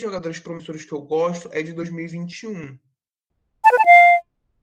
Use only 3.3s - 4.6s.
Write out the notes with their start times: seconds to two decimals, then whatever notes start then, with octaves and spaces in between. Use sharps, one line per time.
3.64 A5
3.71 B4
3.78 A5
3.85 F5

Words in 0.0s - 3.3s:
jogadoras promissoras que eu gosto é de 2021